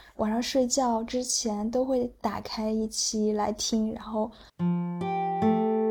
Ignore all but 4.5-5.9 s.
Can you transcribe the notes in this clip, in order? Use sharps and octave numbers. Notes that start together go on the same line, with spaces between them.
F3
G4
A3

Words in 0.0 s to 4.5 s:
晚上睡觉之前都会打开一期来听，然后